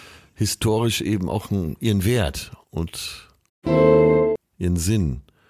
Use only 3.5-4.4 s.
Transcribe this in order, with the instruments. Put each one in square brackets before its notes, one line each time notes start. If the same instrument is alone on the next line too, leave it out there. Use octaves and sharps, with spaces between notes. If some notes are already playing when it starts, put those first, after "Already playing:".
[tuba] D#2 [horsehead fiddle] C4 C5 [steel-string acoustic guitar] E4 A4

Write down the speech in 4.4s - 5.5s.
ihren Sinn.